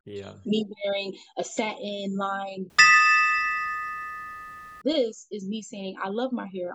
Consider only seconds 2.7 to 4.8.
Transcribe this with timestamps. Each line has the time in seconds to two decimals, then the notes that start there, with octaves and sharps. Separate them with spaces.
2.79 D#6 A6 B6 E7